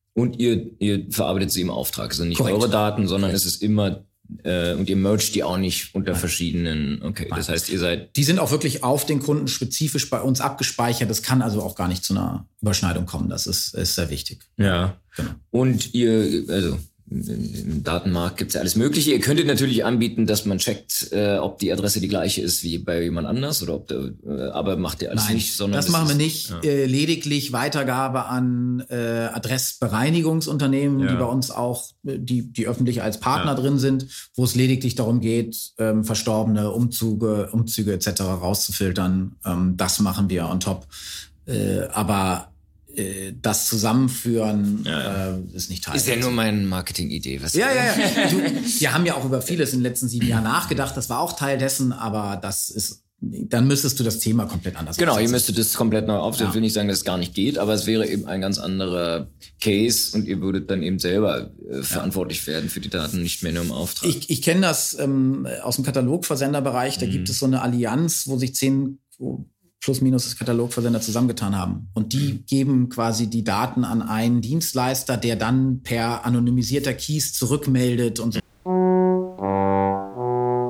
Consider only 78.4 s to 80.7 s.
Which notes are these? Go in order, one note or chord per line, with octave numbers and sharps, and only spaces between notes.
F#3
G2
B2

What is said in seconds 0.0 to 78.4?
Und ihr, ihr verarbeitet sie im Auftrag. Sind nicht Korrekt. eure Daten, sondern Korrekt. es ist immer äh, und ihr mergt die auch nicht unter Nein. verschiedenen. Okay, Nein. das heißt, ihr seid. Die sind auch wirklich auf den Kunden spezifisch bei uns abgespeichert. Das kann also auch gar nicht zu einer Überschneidung kommen. Das ist, ist sehr wichtig. Ja. Genau. Und ihr, also im Datenmarkt gibt es ja alles Mögliche. Ihr könntet natürlich anbieten, dass man checkt, äh, ob die Adresse die gleiche ist wie bei jemand anders oder ob der, äh, aber macht ihr alles Nein, nicht, sondern. Das, das machen wir nicht. Ja. Äh, lediglich Weitergabe an äh, Adressbereinigungsunternehmen, ja. die bei uns auch, die, die öffentlich als Partner ja. drin sind, wo es lediglich darum geht, ähm, verstorbene Umzüge, Umzüge etc. rauszufiltern. Ähm, das machen wir on top. Äh, aber äh, das Zusammenführen ja, Äh, ist nicht Teil. Ist ja nur meine Marketing-Idee. Ja, ja, ja. Du, wir haben ja auch über vieles in den letzten sieben Jahren nachgedacht. Das war auch Teil dessen, aber das ist dann müsstest du das Thema komplett anders Genau, aufsetzen. ihr müsstet das komplett neu aufsetzen. Ja. Ich will nicht sagen, dass es gar nicht geht, aber es wäre eben ein ganz anderer Case und ihr würdet dann eben selber äh, verantwortlich ja. werden für die Daten, nicht mehr nur im Auftrag. Ich, ich kenne das ähm, aus dem Katalogversenderbereich. Da mhm. gibt es so eine Allianz, wo sich zehn plus minus das Katalogversender zusammengetan haben. Und die mhm. geben quasi die Daten an einen Dienstleister, der dann per anonymisierter Keys zurückmeldet und so